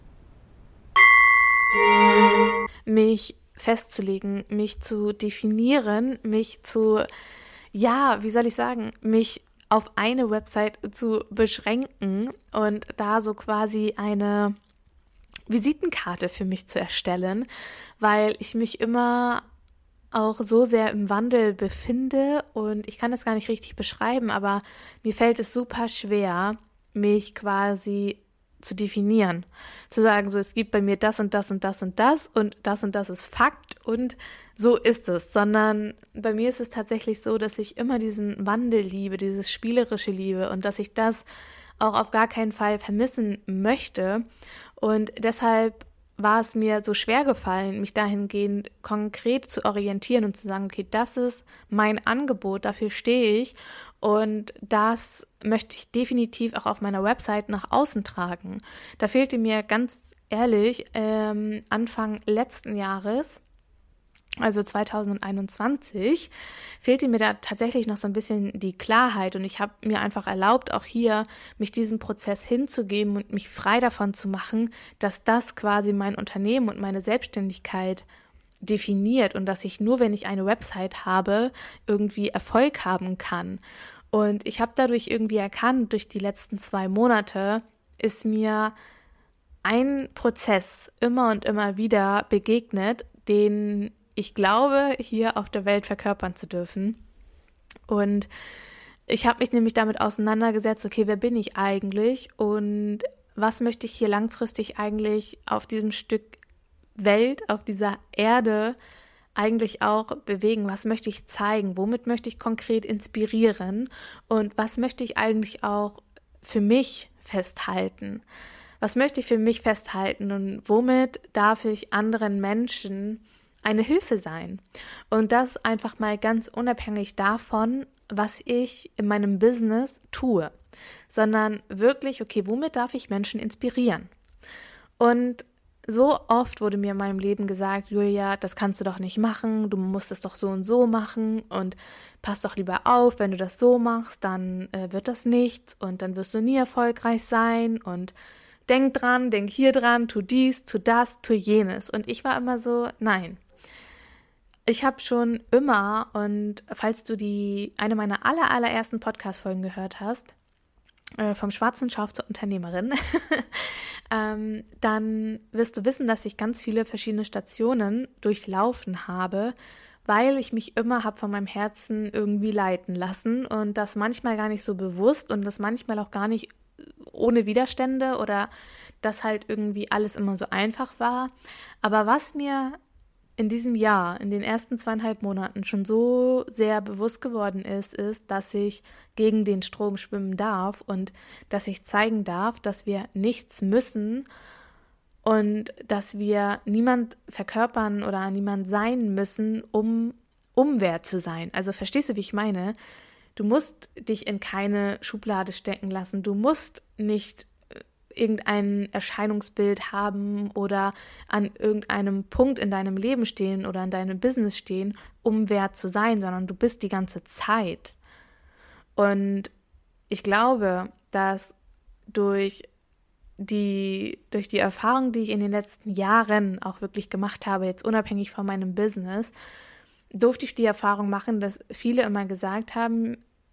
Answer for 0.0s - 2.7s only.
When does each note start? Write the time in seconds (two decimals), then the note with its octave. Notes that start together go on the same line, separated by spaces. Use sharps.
0.96 C#6 B6 C7
1.75 G#3 A#4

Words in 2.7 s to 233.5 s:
mich festzulegen, mich zu definieren, mich zu, ja, wie soll ich sagen, mich auf eine Website zu beschränken und da so quasi eine Visitenkarte für mich zu erstellen, weil ich mich immer auch so sehr im Wandel befinde und ich kann das gar nicht richtig beschreiben, aber mir fällt es super schwer, mich quasi zu definieren. Zu sagen, so es gibt bei mir das und das und das und das und das und das ist Fakt und so ist es, sondern bei mir ist es tatsächlich so, dass ich immer diesen Wandel liebe, dieses spielerische liebe und dass ich das auch auf gar keinen Fall vermissen möchte. Und deshalb war es mir so schwer gefallen, mich dahingehend konkret zu orientieren und zu sagen, okay, das ist mein Angebot, dafür stehe ich und das möchte ich definitiv auch auf meiner Website nach außen tragen. Da fehlte mir ganz ehrlich ähm, Anfang letzten Jahres also 2021, fehlte mir da tatsächlich noch so ein bisschen die Klarheit und ich habe mir einfach erlaubt, auch hier mich diesem Prozess hinzugeben und mich frei davon zu machen, dass das quasi mein Unternehmen und meine Selbstständigkeit definiert und dass ich nur, wenn ich eine Website habe, irgendwie Erfolg haben kann. Und ich habe dadurch irgendwie erkannt, durch die letzten zwei Monate ist mir ein Prozess immer und immer wieder begegnet, den ich glaube, hier auf der Welt verkörpern zu dürfen. Und ich habe mich nämlich damit auseinandergesetzt, okay, wer bin ich eigentlich und was möchte ich hier langfristig eigentlich auf diesem Stück Welt, auf dieser Erde eigentlich auch bewegen? Was möchte ich zeigen? Womit möchte ich konkret inspirieren? Und was möchte ich eigentlich auch für mich festhalten? Was möchte ich für mich festhalten und womit darf ich anderen Menschen eine Hilfe sein? Und das einfach mal ganz unabhängig davon, was ich in meinem Business tue, sondern wirklich, okay, womit darf ich Menschen inspirieren? Und so oft wurde mir in meinem Leben gesagt, Julia, das kannst du doch nicht machen, du musst es doch so und so machen und pass doch lieber auf, wenn du das so machst, dann äh, wird das nichts und dann wirst du nie erfolgreich sein und denk dran, denk hier dran, tu dies, tu das, tu jenes. Und ich war immer so, nein. Ich habe schon immer, und falls du die eine meiner aller, allerersten Podcast-Folgen gehört hast, äh, vom schwarzen Schaf zur Unternehmerin, ähm, dann wirst du wissen, dass ich ganz viele verschiedene Stationen durchlaufen habe, weil ich mich immer habe von meinem Herzen irgendwie leiten lassen und das manchmal gar nicht so bewusst und das manchmal auch gar nicht ohne Widerstände oder dass halt irgendwie alles immer so einfach war. Aber was mir in diesem Jahr, in den ersten zweieinhalb Monaten schon so sehr bewusst geworden ist, ist, dass ich gegen den Strom schwimmen darf und dass ich zeigen darf, dass wir nichts müssen und dass wir niemand verkörpern oder niemand sein müssen, um umwert zu sein. Also verstehst du, wie ich meine? Du musst dich in keine Schublade stecken lassen. Du musst nicht irgendein Erscheinungsbild haben oder an irgendeinem Punkt in deinem Leben stehen oder in deinem Business stehen, um wert zu sein, sondern du bist die ganze Zeit. Und ich glaube, dass durch die, durch die Erfahrung, die ich in den letzten Jahren auch wirklich gemacht habe, jetzt unabhängig von meinem Business, durfte ich die Erfahrung machen, dass viele immer gesagt haben,